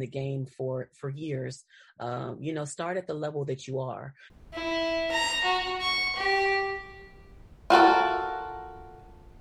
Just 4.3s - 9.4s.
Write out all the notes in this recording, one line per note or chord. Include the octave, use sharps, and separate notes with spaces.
E4
A#5
F#4
C#6
G4
F4 F#4 A4 A#4